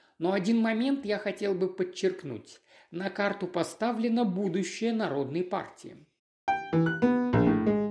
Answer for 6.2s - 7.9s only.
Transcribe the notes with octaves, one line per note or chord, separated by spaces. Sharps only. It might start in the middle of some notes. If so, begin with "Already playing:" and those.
G5
E3
F#6
B3
A#1
A2
G#3